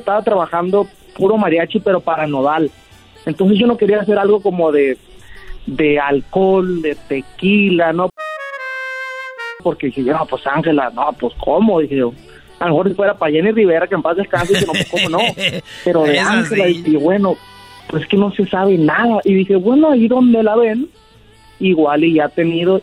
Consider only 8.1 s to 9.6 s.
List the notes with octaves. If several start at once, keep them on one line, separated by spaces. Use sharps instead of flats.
D#5
C#5
C#5
C5
A#4